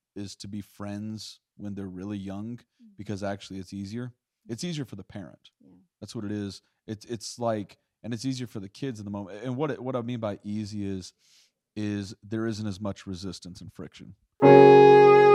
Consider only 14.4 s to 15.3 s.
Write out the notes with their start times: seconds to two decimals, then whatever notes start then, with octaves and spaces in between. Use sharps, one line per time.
14.42 C#3 F#3 C#4 G#4 A#4 C#5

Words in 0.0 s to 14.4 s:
is to be friends when they're really young, because actually it's easier. It's easier for the parent. Yeah. That's what it is. It's it's like, and it's easier for the kids in the moment. And what it, what I mean by easy is is there isn't as much resistance and friction,